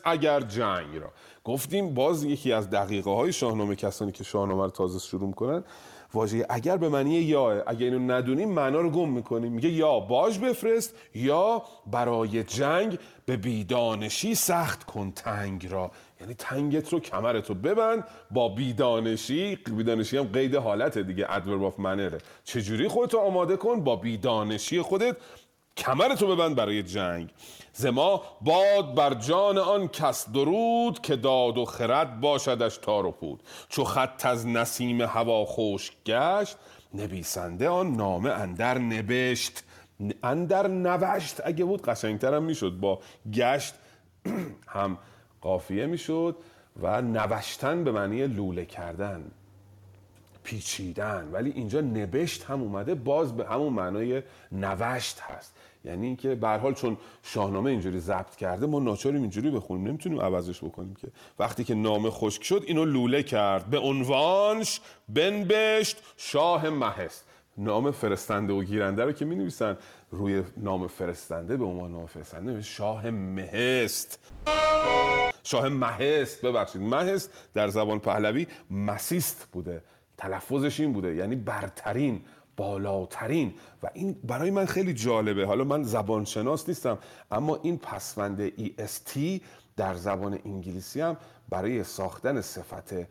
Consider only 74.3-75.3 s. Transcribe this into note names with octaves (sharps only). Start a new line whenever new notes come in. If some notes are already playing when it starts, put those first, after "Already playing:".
D#4
C#3 B4 F#5